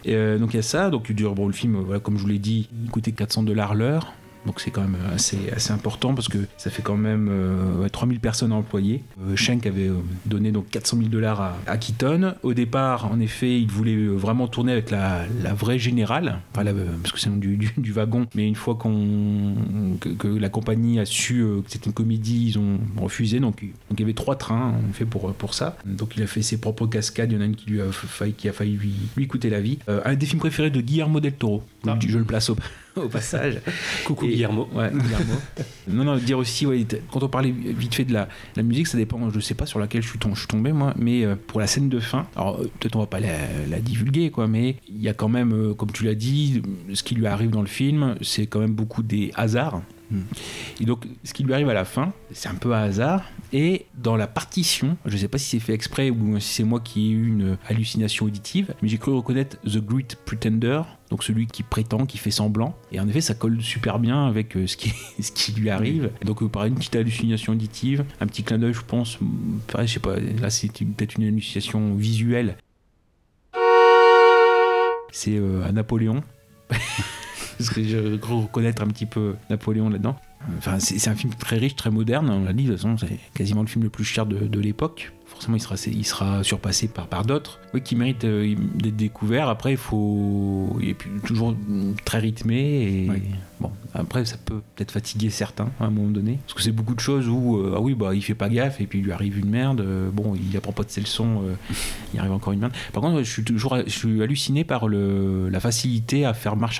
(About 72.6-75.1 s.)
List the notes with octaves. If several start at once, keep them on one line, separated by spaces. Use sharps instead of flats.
F#4 A#4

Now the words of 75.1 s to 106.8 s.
C'est euh, à Napoléon. Parce que je crois reconnaître un petit peu Napoléon là-dedans. Enfin, c'est un film très riche, très moderne. On l'a dit, de toute façon, c'est quasiment le film le plus cher de, de l'époque. Forcément, il sera, il sera surpassé par, par d'autres. Oui, qui méritent euh, d'être découverts. Après, il faut. Il est toujours très rythmé. Et bon, après, ça peut peut-être fatiguer certains à un moment donné. Parce que c'est beaucoup de choses où, euh, ah oui, bah, il fait pas gaffe et puis il lui arrive une merde. euh, bon, il apprend pas de ses leçons. il arrive encore une merde. Par contre, je suis toujours je suis halluciné par le, la facilité à faire marche